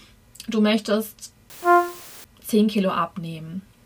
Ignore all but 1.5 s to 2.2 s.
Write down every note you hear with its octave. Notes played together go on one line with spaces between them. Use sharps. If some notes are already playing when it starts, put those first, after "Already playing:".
F4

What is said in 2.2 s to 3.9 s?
10 Kilo abnehmen